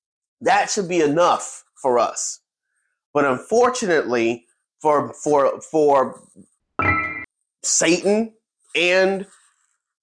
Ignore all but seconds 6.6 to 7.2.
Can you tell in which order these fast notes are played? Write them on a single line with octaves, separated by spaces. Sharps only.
E6 D7 C7 B6